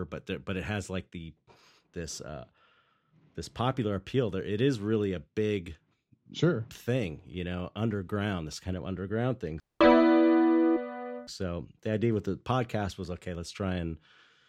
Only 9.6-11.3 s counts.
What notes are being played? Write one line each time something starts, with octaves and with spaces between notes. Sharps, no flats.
B3 E4 D5